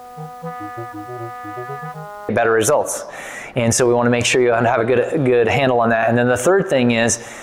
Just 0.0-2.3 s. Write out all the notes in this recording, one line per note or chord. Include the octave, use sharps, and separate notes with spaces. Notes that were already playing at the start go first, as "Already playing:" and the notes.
Already playing: B3
D#3
E3 B3
G#2
A#2
G#2 B3
B2
A#2
G#2
B2
C#3
D#3
D#3 G#3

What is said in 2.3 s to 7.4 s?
get better results. And so we want to make sure you have a good, good handle on that. And then the third thing is,